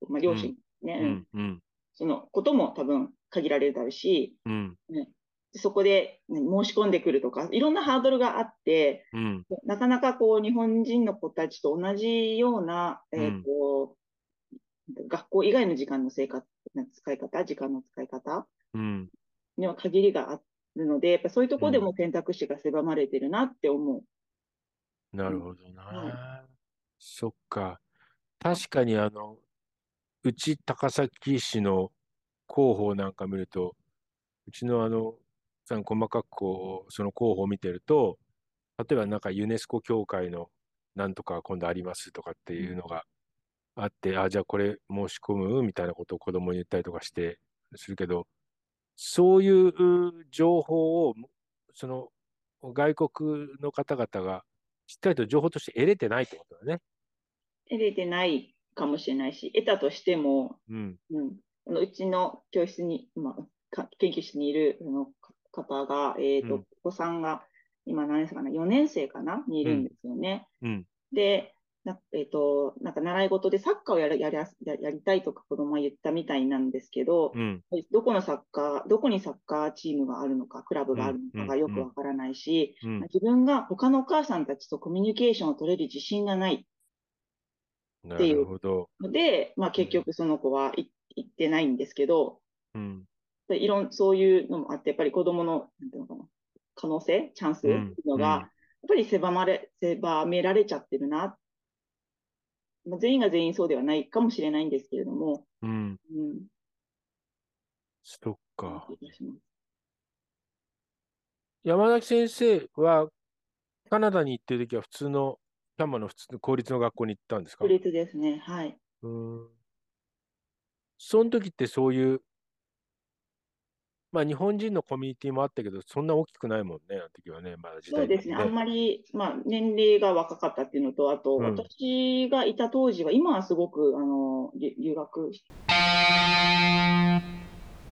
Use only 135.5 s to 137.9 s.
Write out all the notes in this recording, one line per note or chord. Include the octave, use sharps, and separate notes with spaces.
F3 F5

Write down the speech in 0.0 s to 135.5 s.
まあ、両親ね。うん。そのことも多分限られるだろうし、うん、ね、そこで申し込んでくるとか、いろんなハードルがあって、うん、なかなかこう日本人の子たちと同じような、えーと、うん、学校以外の時間の生活、使い方、時間の使い方には限りがあるので、やっぱそういうところでも選択肢が狭まれてるなって思う。なるほどな、はい。そっか。確かにあの、うち高崎市の広報なんか見ると、うちのあの、さん細かくこう、その候補を見てると、例えばなんかユネスコ協会のなんとか今度ありますとかっていうのがあって、あ、じゃあこれ申し込むみたいなことを子供に言ったりとかしてするけど、そういう情報を、その外国の方々がしっかりと情報として得れてないってことだね。得れてないかもしれないし、得たとしても、うん、うん、うちの教室に、まあ、研究室にいるの方が、えっ、ー、と、うん、お子さんが 今何年生かな、4年生かな？にいるんですよね。うん、で、なえっ、ー、と、なんか習い事でサッカーをやるやりややりたいとか子供は言ったみたいなんですけど、うん、どこのサッカー、どこにサッカーチームがあるのか、クラブがあるのかがよくわからないし、うん、自分が他のお母さんたちとコミュニケーションを取れる自信がない。っていうので、まあ結局その子は行ってないんですけど、うん、でいろん、そういうのもあって、やっぱり子供の、なんていうのかな、可能性、チャンスっていうのが、ぱり狭まれ、狭められちゃってるな。まあ、全員が全員そうではないかもしれないんですけれども。うん。うん。そっか。山崎先生は、カナダに行ってるときは普通の、キャンマの普通の公立の学校に行ったんですか？公立ですね。はい。うん。その時ってそういうまあ日本人のコミュニティもあったけど、そんな大きくないもんね、あの時はね、まだ時代、ね、そうですね、あんまり、まあ、年齢が若かったっていうのと、あと、うん、私がいた当時は、今はすごくあの留学